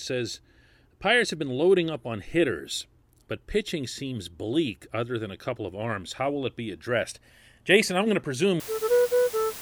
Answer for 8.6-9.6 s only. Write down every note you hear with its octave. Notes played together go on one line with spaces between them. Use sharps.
A4
A4
B4
B4
A4